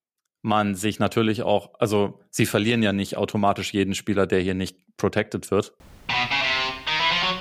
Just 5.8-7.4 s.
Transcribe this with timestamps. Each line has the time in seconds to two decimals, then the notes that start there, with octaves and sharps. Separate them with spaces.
6.10 A#2
6.14 B2
6.31 C#3
6.42 C3
6.88 D#3
7.01 E3
7.12 F3
7.23 F#3